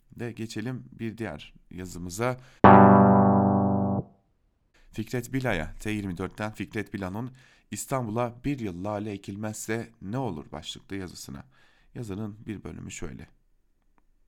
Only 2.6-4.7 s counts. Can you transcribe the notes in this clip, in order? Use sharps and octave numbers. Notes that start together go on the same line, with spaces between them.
G2 B2 F#3 G3